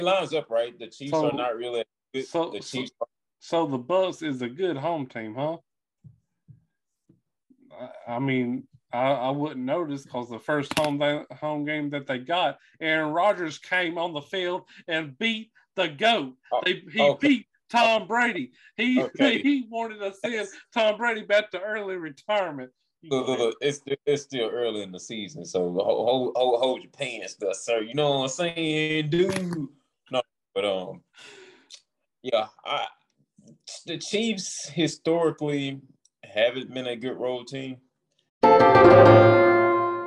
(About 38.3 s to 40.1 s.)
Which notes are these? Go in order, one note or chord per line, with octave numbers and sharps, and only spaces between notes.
F3 A4
F3 G4
F3 G4
F4
A2 G4
A2 F4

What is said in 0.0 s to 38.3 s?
lines up right. The Chiefs So- are not really good. so- the so- Chiefs So the Bucks is a good home team, huh? I, I mean, I, I wouldn't notice because the first home home game that they got, Aaron Rodgers came on the field and beat the goat. Oh, They, he okay. beat Tom Brady. He Okay. he wanted to send Tom Brady back to early retirement. Look, look, look, it's it's still early in the season, so hold, hold, hold, your pants, there, sir. You know what I'm saying, dude? No, but um, yeah, I the Chiefs historically haven't been a good road team,